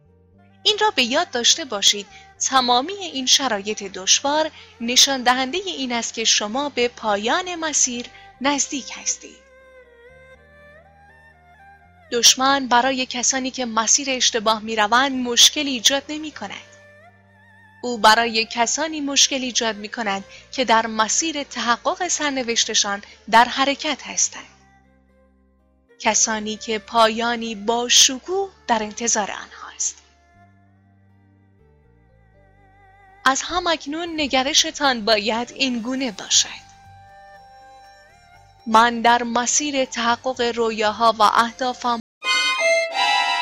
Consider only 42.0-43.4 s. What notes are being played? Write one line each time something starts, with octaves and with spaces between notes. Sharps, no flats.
C6 D#6 F#6
E5 C7
F5 G5 G#5 A#5 B5 E6